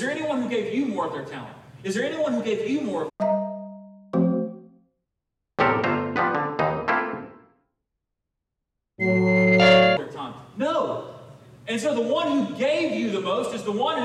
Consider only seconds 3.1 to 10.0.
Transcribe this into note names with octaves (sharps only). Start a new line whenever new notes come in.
G3 D#5 E5 A#5
F3 A3 C4 F#4 C5
E2 A2 C3 G4 A4 A#4
G1 D3 A3 F4 C5 A#5
F3 G3 B3 B4
D3
D#2 E3 D#4
A3 A#3 C4 E4 F4
A2 F#3 C7
C#5 D5 F5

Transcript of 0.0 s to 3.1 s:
there anyone who gave you more of their talent? Is there anyone who gave you more of